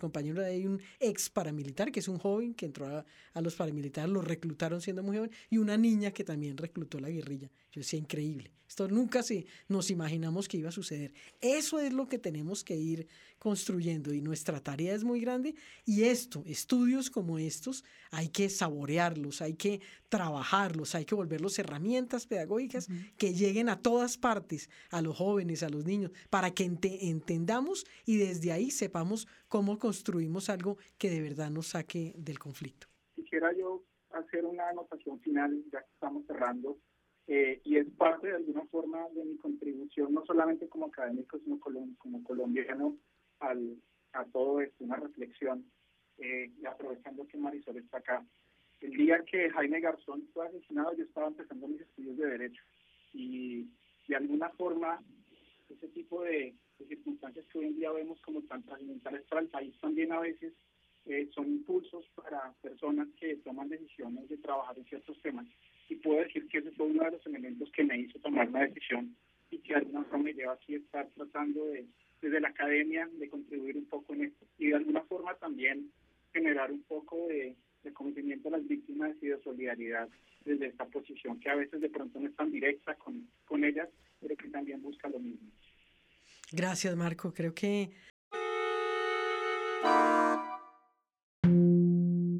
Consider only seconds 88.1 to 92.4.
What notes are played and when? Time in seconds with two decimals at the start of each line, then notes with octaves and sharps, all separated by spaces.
88.33 F#4 G#4 A4
89.83 A#3 D#4 F4 F#5 B5 D6
91.44 F3